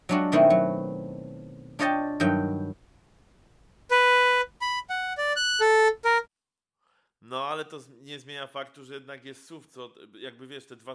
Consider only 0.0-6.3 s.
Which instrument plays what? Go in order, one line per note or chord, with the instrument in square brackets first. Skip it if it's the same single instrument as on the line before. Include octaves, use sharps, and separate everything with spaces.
[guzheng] F#3 G#3 D4 F4 F#4
B2 D#3 A3 C4 D#4 E4
F#3
D4 F4 C#5 D#5 G5 A5
G2 D#3 F#3 G5
[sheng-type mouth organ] B4
B5
F#5
D5
F#6
A4
A#4